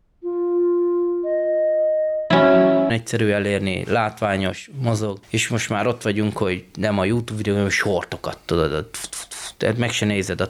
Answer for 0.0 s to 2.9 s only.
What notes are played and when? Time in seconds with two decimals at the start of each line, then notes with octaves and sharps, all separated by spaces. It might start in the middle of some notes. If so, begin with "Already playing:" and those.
0.23 F4
1.24 D#5
2.30 F#3 C#4 E4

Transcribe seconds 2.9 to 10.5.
egyszerű elérni, látványos, mozog, és most már ott vagyunk, hogy nem a YouTube videó, hanem sortokat tudod, tehát meg se nézed a